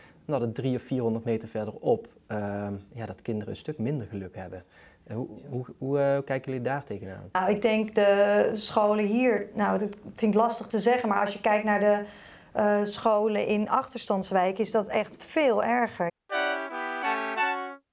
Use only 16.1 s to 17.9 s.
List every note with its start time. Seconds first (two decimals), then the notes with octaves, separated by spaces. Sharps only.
16.31 C#4 E4 G4 D5 F#5
16.67 B3 E4 G4
17.01 A3 C#4 G4 F#5 A5
17.36 C#4 F#4 F#5 A5